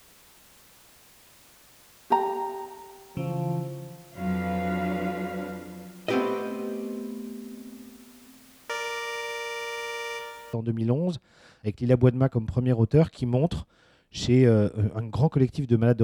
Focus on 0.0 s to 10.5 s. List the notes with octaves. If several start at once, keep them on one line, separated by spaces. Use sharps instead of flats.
G4 A#5
C#3 E3 F3
F2 F3 F#3 D4 B4 F5
A3 B3 C4 G4 B4 D#5
A#4 D5